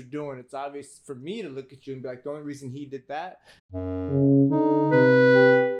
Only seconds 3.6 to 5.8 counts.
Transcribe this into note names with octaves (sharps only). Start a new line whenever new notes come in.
F#2
C#3
D3 D#4
C3 B4
G4